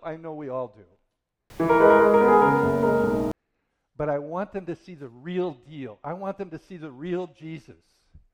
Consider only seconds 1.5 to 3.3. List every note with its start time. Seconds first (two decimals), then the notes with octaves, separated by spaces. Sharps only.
1.60 E3
1.69 A#4
1.80 G#3 B4
1.90 A#4
2.00 G#3
2.14 A#4
2.21 B3
2.28 G#4
2.41 C#3 A#4
2.62 F#1
2.83 G#3 A#4
3.03 B1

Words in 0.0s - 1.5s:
I know we all do